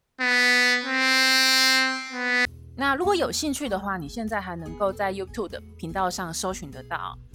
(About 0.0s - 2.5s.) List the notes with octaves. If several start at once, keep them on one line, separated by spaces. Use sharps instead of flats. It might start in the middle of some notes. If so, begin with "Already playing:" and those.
B3
C4
B3